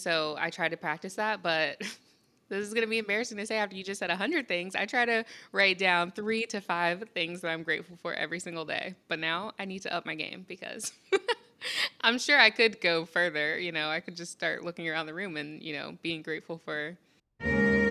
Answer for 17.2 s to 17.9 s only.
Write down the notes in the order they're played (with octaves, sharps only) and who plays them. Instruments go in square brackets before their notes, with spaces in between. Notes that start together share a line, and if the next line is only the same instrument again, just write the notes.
[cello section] D#2 C#3 G#3 A#4